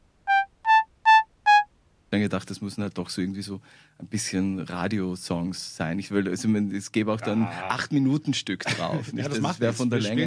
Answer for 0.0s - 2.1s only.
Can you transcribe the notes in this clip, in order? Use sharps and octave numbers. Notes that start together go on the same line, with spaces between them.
G5
A5
A5
G#5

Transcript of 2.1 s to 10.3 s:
dann gedacht, das müssen halt doch so irgendwie so ein bisschen Radiosongs sein. Ich will, also es gäbe auch dann ah. acht Minuten Stück drauf. Nicht? ja, das, das wäre von der Länge.